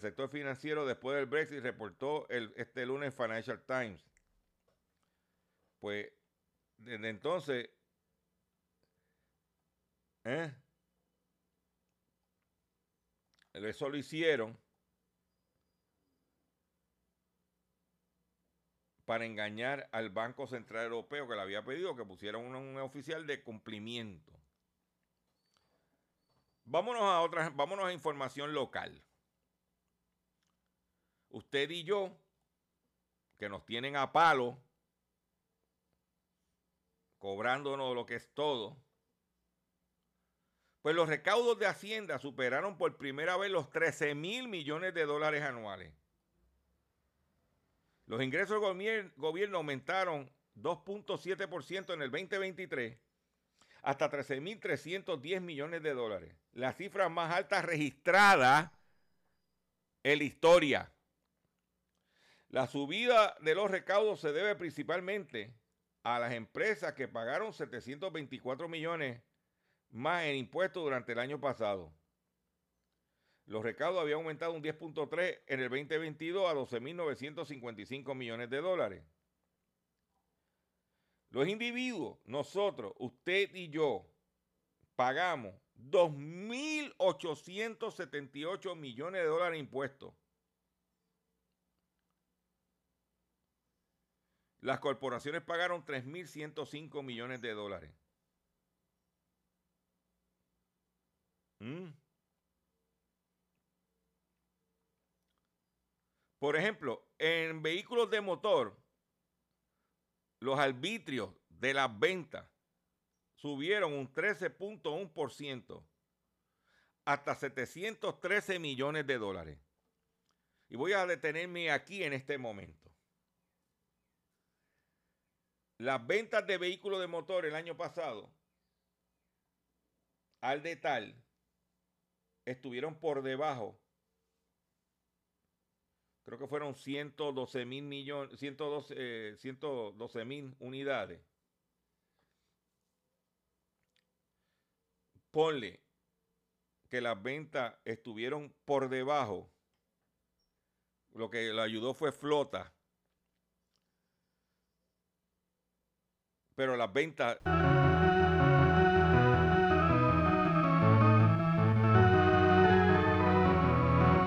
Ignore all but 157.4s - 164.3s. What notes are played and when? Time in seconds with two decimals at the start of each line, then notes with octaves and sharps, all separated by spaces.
157.46 E2 F#4
157.53 E4
157.60 C#3 F#4
157.83 E2
158.02 F#3
158.20 E2
158.40 C#3
158.58 E2
158.76 F#3
158.96 E2
159.13 B2
159.33 E2
159.51 F#3
159.70 E2 D#4
159.82 E4
159.89 B2 D#4
160.08 E2
160.26 F#3
160.45 E3
160.55 D#4
160.63 E3 C#4
160.82 A2 C#4
161.01 A2 D#4
161.20 E3
161.39 E3
161.57 A2
161.76 A2
161.84 E4
161.95 F#2 F#4
162.14 D#3
162.33 F#2
162.51 F#3
162.64 A4
162.70 F#2 G#4
162.89 D#3
162.94 A4
163.06 F#2
163.20 B4
163.26 F#3
163.44 E2 C#4
163.63 B2
163.82 E2
164.01 F#3